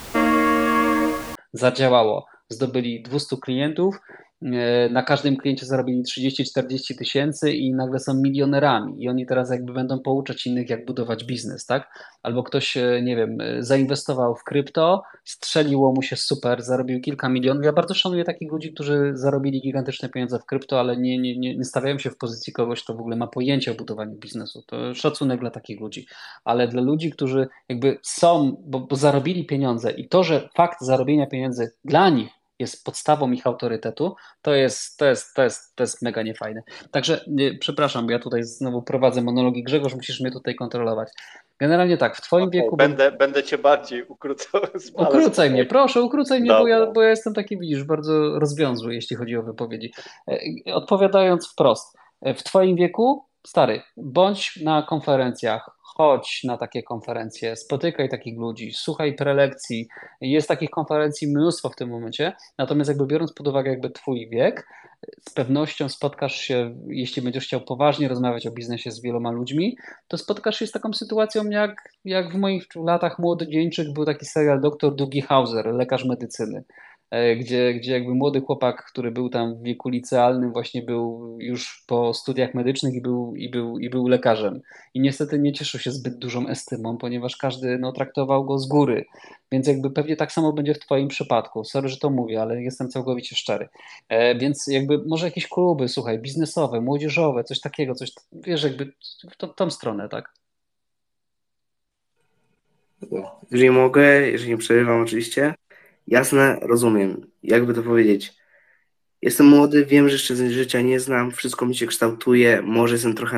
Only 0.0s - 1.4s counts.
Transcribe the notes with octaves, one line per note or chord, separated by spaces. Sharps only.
A#3 D#4 C#5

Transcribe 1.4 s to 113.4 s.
zadziałało. Zdobyli 200 klientów, na każdym kliencie zarobili 30-40 tysięcy i nagle są milionerami i oni teraz jakby będą pouczać innych, jak budować biznes, tak? Albo ktoś, e, nie wiem, e, zainwestował w krypto, strzeliło mu się super, zarobił kilka milionów. Ja bardzo szanuję takich ludzi, którzy zarobili gigantyczne pieniądze w krypto, ale nie, nie, nie, nie stawiają się w pozycji kogoś, kto w ogóle ma pojęcie o budowaniu biznesu. To szacunek dla takich ludzi. Ale dla ludzi, którzy jakby są, bo, bo zarobili pieniądze i to, że fakt zarobienia pieniędzy dla nich jest podstawą ich autorytetu, to jest, to jest, to jest, to jest mega niefajne. Także nie, przepraszam, bo ja tutaj znowu prowadzę monologi. Grzegorz, musisz mnie tutaj kontrolować. Generalnie tak, w Twoim wieku. Będę, będę Cię bardziej ukrócał. Ukrócaj mnie, proszę, ukrócaj mnie, bo ja, bo ja jestem taki, widzisz, bardzo rozwiązły, jeśli chodzi o wypowiedzi. E, odpowiadając wprost, e, w Twoim wieku stary, bądź na konferencjach, chodź na takie konferencje, spotykaj takich ludzi, słuchaj prelekcji. Jest takich konferencji mnóstwo w tym momencie, natomiast jakby biorąc pod uwagę jakby twój wiek, z pewnością spotkasz się, jeśli będziesz chciał poważnie rozmawiać o biznesie z wieloma ludźmi, to spotkasz się z taką sytuacją, jak, jak w moich latach młodzieńczych był taki serial Dr. Dougie Hauser, lekarz medycyny. E, gdzie, gdzie jakby młody chłopak, który był tam w wieku licealnym, właśnie był już po studiach medycznych i był, i był, i był lekarzem. I niestety nie cieszył się zbyt dużą estymą, ponieważ każdy no, traktował go z góry. Więc jakby pewnie tak samo będzie w Twoim przypadku. Sorry, że to mówię, ale jestem całkowicie szczery. E, więc jakby może jakieś kluby, słuchaj, biznesowe, młodzieżowe, coś takiego, coś, wiesz, jakby w tą, tą stronę, tak? Jeżeli mogę, jeżeli nie przerywam oczywiście, Jasne, rozumiem. Jakby to powiedzieć? Jestem młody, wiem, że jeszcze życia nie znam, wszystko mi się kształtuje, może jestem trochę